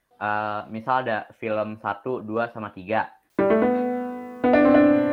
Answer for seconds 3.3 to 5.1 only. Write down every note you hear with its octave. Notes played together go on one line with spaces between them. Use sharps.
G3
A3
B3
B3
D4
C4
D4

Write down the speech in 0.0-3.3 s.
uh, misal ada film 1, 2, sama 3.